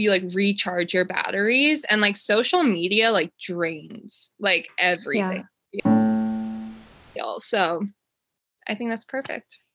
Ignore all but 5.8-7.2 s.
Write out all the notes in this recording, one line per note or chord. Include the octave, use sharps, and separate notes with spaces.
A2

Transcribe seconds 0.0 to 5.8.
you like recharge your batteries and like social media like drains like everything yeah.